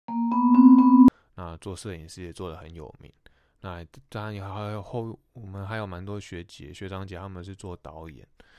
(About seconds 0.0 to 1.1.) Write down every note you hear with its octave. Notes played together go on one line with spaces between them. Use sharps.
A#3
B3
C4
B3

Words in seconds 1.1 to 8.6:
那做摄影师也做得很有名。那当然也还有后，我们还有蛮多学姐、学长姐，他们是做导演，